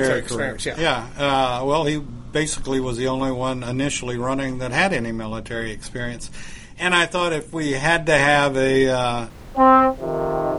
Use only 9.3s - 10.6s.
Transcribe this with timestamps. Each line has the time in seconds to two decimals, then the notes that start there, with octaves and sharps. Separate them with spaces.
9.58 C4
10.00 F2 C3 D#3